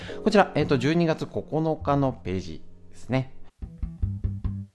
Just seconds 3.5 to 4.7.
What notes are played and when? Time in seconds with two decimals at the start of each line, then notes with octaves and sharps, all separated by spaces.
3.62 E3
3.83 E3
4.02 G2
4.24 G2
4.44 G2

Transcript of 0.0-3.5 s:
こちら、えっ、ー、と、12月9日のページですね。